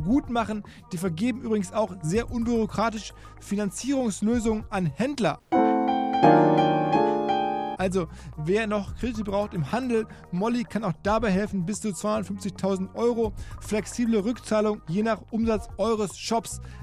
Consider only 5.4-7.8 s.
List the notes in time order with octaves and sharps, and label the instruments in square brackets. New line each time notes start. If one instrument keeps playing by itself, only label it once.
[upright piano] A3 C4 E4 [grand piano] F#5
[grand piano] G5
G5
[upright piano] D#3 F#3 A#3 D4 F4 [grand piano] G#5
[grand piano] G5
[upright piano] A3 D4 F4 G#4 [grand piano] G#5
[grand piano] G5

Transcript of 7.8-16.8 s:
Also wer noch Kredite braucht im Handel, Molly kann auch dabei helfen, bis zu 250.000 Euro. Flexible Rückzahlung je nach Umsatz eures Shops.